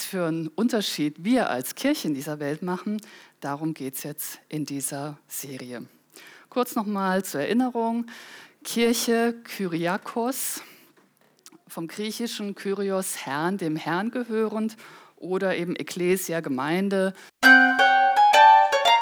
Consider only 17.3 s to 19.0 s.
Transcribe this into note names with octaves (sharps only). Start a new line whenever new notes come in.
C4 F#5 G6
C#5 F#5 G5
G#5
D5 G5 A5
C#5
F5 A#5